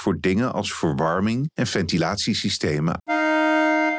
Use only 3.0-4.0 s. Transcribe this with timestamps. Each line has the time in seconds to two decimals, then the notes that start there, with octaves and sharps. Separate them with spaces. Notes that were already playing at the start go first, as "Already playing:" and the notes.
3.09 D#4 F5